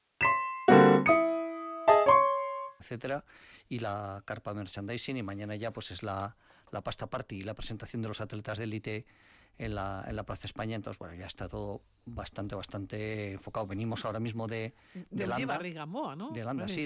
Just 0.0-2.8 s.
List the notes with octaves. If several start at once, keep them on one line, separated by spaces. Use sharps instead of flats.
C6 B6 E7
D3 G3 A#3 C4 F#4
E4 D#6 C#7
G#4 D#5 E5 A5
C#5 C6 C#6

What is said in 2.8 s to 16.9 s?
etcétera, y la carpa merchandising, y mañana ya pues es la, la pasta party y la presentación de los atletas de élite en la, en la Plaza España, entonces bueno, ya está todo bastante, bastante enfocado. Venimos ahora mismo de, de, Landa. ¿no? De Landa, sí,